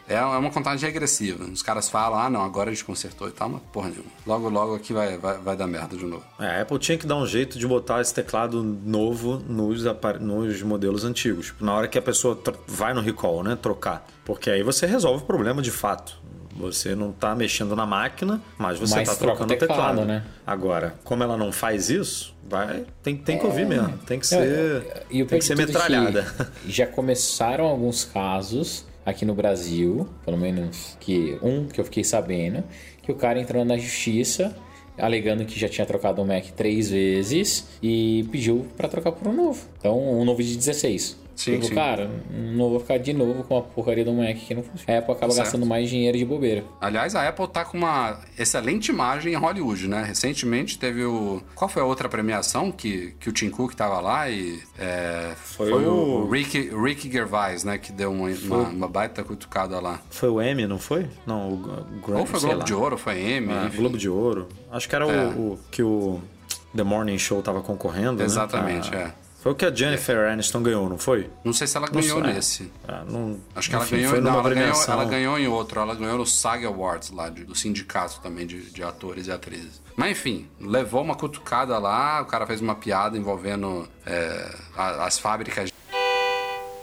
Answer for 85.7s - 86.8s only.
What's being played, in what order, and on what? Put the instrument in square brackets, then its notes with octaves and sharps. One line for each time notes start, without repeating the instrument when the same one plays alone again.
[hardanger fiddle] G4 B4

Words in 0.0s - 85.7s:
É uma contagem regressiva. Os caras falam, ah, não, agora a gente consertou e tal, mas porra nenhuma. Logo, logo aqui vai, vai, vai dar merda de novo. É, a Apple tinha que dar um jeito de botar esse teclado novo nos, nos modelos antigos. Tipo, na hora que a pessoa vai no recall, né? Trocar. Porque aí você resolve o problema de fato. Você não está mexendo na máquina, mas você está trocando o teclado. teclado. Né? Agora, como ela não faz isso, vai tem, tem que ouvir é. mesmo. Tem que ser, e tem que ser metralhada. Que já começaram alguns casos aqui no Brasil, pelo menos que um que eu fiquei sabendo, que o cara entrou na justiça alegando que já tinha trocado o Mac três vezes e pediu para trocar por um novo. Então, um novo de 16. Sim, tipo, sim. cara, não vou ficar de novo com a porcaria do Mac que não funciona. A Apple acaba certo. gastando mais dinheiro de bobeira. Aliás, a Apple tá com uma excelente imagem em Hollywood, né? Recentemente teve o. Qual foi a outra premiação que, que o Tim Cook tava lá e. É, foi, foi, o, o Rick, Rick Gervais, né? Que deu uma, uma, uma, baita cutucada lá. Foi o M, não foi? Não, o Gra Ou foi Globo lá. de Ouro, foi M. É, Globo de Ouro. Acho que era é. o, o, que o The Morning Show tava concorrendo. Exatamente, né? é. Foi o que a Jennifer é. Aniston ganhou, não foi? Não sei se ela ganhou nesse. Ah, não... Acho que ela ganhou, não, ela ganhou, ela ganhou em outro. Ela ganhou no SAG Awards lá, do sindicato também de, de atores e atrizes. Mas enfim, levou uma cutucada lá, o cara fez uma piada envolvendo é, as fábricas